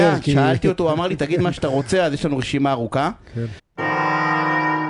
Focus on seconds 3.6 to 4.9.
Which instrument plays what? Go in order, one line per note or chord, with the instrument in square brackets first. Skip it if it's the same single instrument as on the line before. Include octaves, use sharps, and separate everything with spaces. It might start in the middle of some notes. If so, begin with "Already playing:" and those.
[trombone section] B2 D3 [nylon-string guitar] D#3 [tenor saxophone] F3 [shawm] A#4